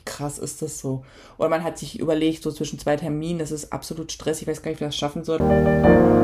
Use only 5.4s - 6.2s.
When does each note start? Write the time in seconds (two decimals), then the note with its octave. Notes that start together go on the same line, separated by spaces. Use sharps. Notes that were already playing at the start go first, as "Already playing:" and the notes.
Already playing: D#2 D#3 G3
5.50 D5
5.66 D5
5.84 G#1 G#2 F3 A#3 D5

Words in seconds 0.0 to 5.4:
krass ist das so? Oder man hat sich überlegt, so zwischen zwei Terminen, das ist absolut stressig, ich weiß gar nicht, wie das schaffen soll.